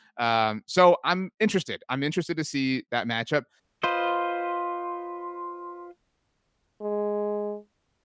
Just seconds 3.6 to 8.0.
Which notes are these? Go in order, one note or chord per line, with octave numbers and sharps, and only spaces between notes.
F4 B4 C5 D#5
G#3